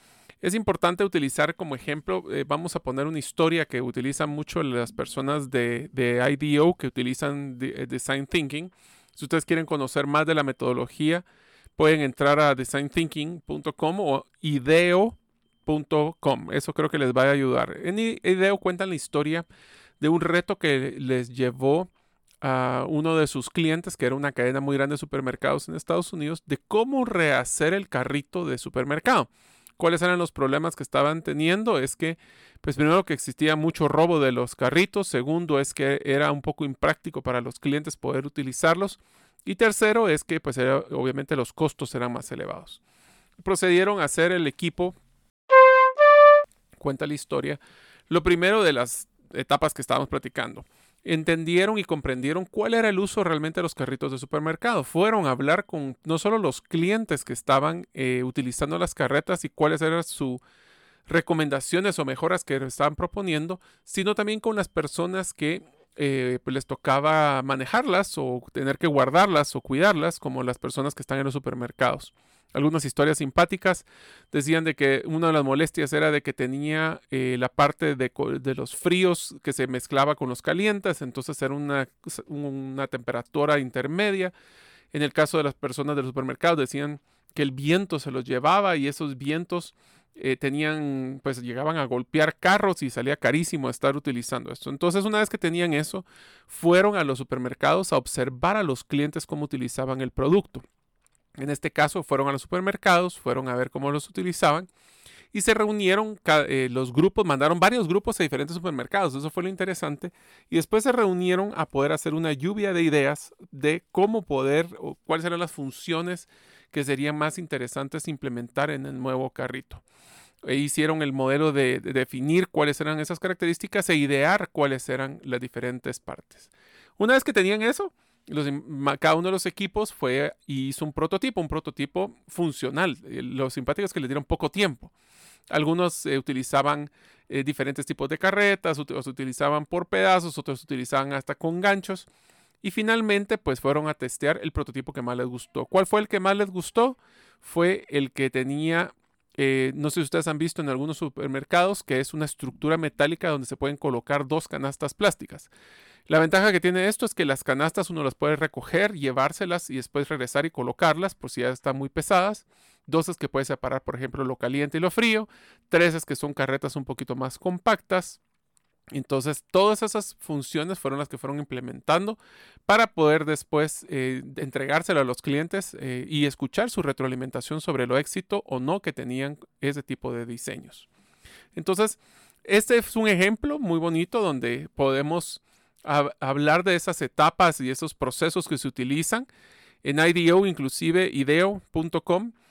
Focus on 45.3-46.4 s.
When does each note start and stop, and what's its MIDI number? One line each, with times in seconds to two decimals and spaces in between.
45.51 45.87 72
45.99 46.37 74